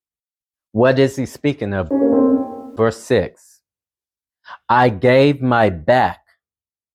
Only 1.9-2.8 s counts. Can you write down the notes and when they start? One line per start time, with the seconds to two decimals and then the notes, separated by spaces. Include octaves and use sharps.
1.91 C#4
2.01 A#3
2.12 C4